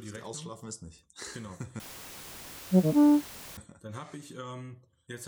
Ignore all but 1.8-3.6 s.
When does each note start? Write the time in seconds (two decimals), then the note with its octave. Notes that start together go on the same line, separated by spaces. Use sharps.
2.71 F#3
2.82 D#3
2.93 D4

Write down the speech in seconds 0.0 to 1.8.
die Rechnung. Ausschlafen ist nicht. Genau.